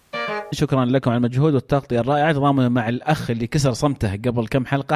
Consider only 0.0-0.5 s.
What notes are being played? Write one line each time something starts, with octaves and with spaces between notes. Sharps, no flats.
A#3 D5
G#3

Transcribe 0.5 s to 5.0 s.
شكرا لكم على المجهود والتغطية الرائعة. تضامنا مع الأخ اللي كسر صمته قبل كم حلقة.